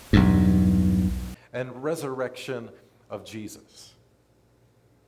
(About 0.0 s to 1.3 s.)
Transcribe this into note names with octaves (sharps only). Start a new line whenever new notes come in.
B1 E2 G2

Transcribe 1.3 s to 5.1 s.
and resurrection of Jesus.